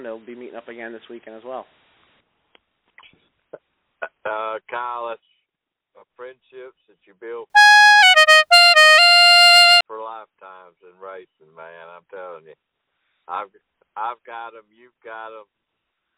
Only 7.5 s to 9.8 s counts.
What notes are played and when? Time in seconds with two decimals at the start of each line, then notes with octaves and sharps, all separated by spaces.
7.55 G#5
8.03 F#5
8.15 D#5
8.27 D#5
8.51 F5
8.75 D#5
8.98 F5